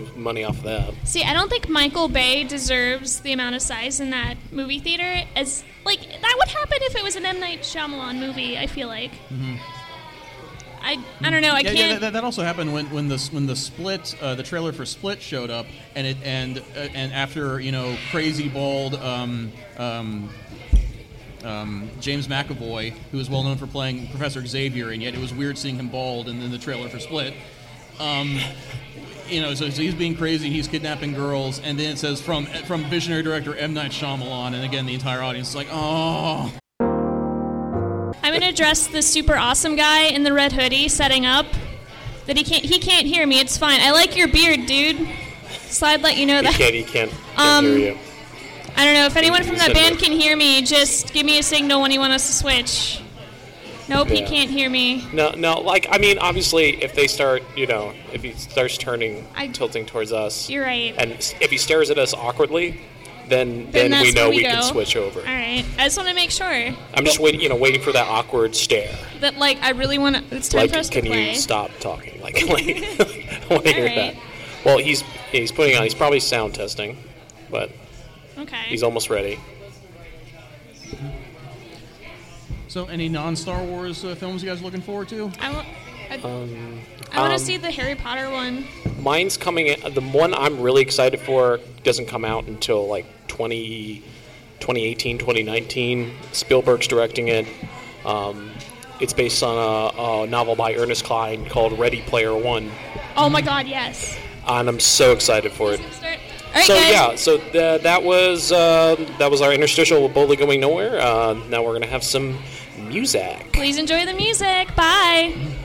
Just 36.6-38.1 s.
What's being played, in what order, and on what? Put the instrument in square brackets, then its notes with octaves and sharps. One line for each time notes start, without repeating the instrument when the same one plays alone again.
[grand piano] D#2 D#3 G3 C4 F4 [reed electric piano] A#3
[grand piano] G2 F3 A#3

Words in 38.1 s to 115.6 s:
I'm gonna address the super awesome guy in the red hoodie setting up. That he can't he can't hear me. It's fine. I like your beard, dude. So I'd let you know He that. can't. He can't, Um, hear you. I don't know if anyone from that band can hear me. Just give me a signal when you want us to switch. Nope, he can't hear me. No, no. Like I mean, obviously, if they start, you know, if he starts turning, I- tilting towards us, You're right. and if he stares at us awkwardly, then Then then, we know we we, can switch over. All right. I just want to make sure I'm just waiting, you know, waiting for that awkward stare. that like I really want to. It's time Like, for us can to play. Can you stop talking? Like, like I want to hear Alright. that. Well, he's he's putting on. He's probably sound testing, but Okay. he's almost ready. So, any non-Star Wars uh, films you guys are looking forward to? I want. I, Um, I want to um, see the Harry Potter one. Mine's coming. In, the one I'm really excited for doesn't come out until like 20, 2018, 2019. Spielberg's directing it. Um, it's based on a, a novel by Ernest Cline called Ready Player One, Oh my God! Yes. and I'm so excited for it. Right, so guys. yeah, so th- that was uh, that was our interstitial with boldly going nowhere. Uh, now we're gonna have some music. Please enjoy the music. Bye.